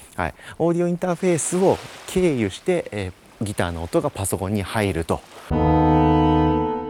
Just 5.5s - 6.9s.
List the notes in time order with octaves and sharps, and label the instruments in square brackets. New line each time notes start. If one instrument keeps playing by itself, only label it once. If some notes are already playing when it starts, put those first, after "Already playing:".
[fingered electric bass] D#2 [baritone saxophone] B3 [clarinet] D#4 [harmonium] A4